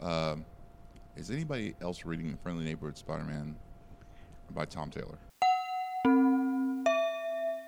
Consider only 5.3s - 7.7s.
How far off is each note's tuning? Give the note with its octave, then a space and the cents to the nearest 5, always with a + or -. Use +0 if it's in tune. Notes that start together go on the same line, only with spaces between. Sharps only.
F#5 +5
C4 +20
E5 +10